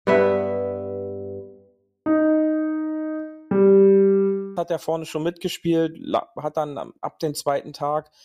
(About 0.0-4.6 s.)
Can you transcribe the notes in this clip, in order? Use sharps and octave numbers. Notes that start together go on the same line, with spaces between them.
G2 B3 E5
D#4
G3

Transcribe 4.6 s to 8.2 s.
hat er vorne schon mitgespielt, hat dann ab dem zweiten Tag